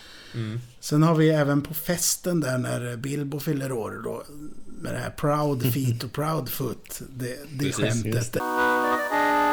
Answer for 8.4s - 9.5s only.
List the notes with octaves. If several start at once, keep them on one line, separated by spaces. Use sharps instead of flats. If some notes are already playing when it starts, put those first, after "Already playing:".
Already playing: B3 D#4 F#4
B4
D5
D#5
D5
D4 G#4 D#5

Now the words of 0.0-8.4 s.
Mm. Sen har vi även på festen där när Bilbo fyller år då. Med det här Proud Feet och Proud Foot. Det, det Precis, skämtet det.